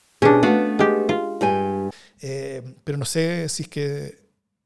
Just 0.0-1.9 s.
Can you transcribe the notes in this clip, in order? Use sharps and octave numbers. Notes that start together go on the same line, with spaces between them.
B2 C#4 D4 G4 G#4
A3 B3 F#4 F5
G#3 G4
F4
G2 G4 G#5